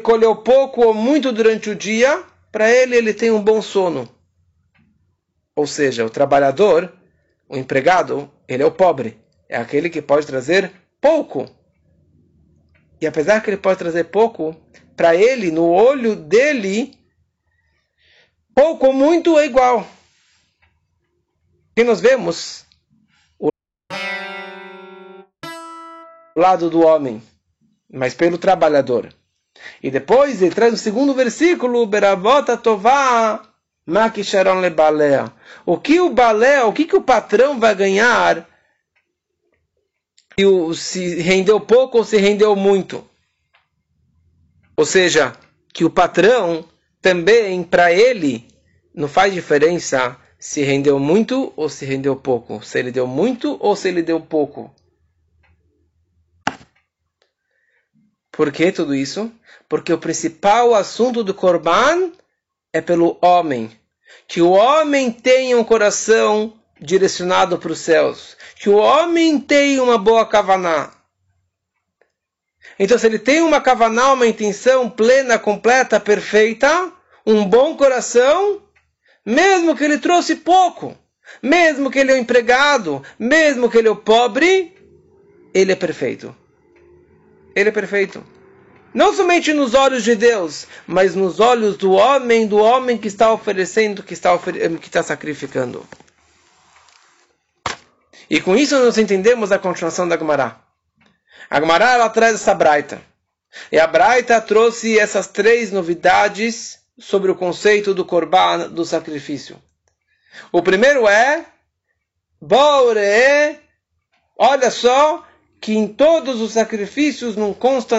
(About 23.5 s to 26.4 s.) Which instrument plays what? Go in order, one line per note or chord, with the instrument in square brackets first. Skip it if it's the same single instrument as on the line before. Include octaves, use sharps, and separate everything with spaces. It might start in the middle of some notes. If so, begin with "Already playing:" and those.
[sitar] F#3 G3
E4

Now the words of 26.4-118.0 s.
lado do homem, mas pelo trabalhador. E depois ele traz o segundo versículo, Beravota Tová Makisharon Lebalea. O que o balé, o que, que o patrão vai ganhar se rendeu pouco ou se rendeu muito? Ou seja, que o patrão também para ele não faz diferença se rendeu muito ou se rendeu pouco, se ele deu muito ou se ele deu pouco. Por que tudo isso? Porque o principal assunto do Korban é pelo homem. Que o homem tenha um coração direcionado para os céus. Que o homem tenha uma boa kavaná. Então, se ele tem uma kavaná, uma intenção plena, completa, perfeita, um bom coração, mesmo que ele trouxe pouco, mesmo que ele é um empregado, mesmo que ele é o pobre, ele é perfeito. Ele é perfeito. Não somente nos olhos de Deus, mas nos olhos do homem, do homem que está oferecendo, que está, ofer que está sacrificando. E com isso nós entendemos a continuação da Gemara. A Gemara ela traz essa braita. E a braita trouxe essas três novidades sobre o conceito do korban, do sacrifício. O primeiro é Bore, olha só, que em todos os sacrifícios não consta